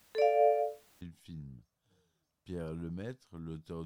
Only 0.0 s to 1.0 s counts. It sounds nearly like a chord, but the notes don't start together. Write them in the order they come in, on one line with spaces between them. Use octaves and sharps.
A4 D5 F5